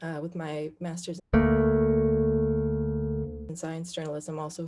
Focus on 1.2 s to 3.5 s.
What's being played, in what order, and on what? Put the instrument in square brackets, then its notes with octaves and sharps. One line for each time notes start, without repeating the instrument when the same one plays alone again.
[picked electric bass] D2 A3 A#3